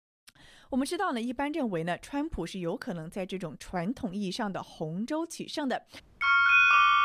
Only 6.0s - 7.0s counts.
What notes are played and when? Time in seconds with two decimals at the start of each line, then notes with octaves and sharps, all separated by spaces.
6.21 C#6 F6 C#7
6.46 F#6 D#7
6.71 D6 G7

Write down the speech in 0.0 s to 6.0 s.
我们知道呢，一般认为呢，川普是有可能在这种传统意义上的红州取胜的。